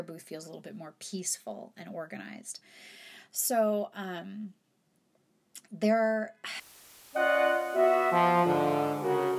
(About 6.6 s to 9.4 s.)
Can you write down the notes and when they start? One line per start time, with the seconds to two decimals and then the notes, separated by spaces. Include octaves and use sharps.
7.15 C#4 F4 D5 D#5 F#5
7.75 B3 F#4 E5
8.12 F3
8.45 G#2 D3
9.02 C#3 F#4 A#4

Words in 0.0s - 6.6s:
booth feels a little bit more peaceful and organized. So, um, there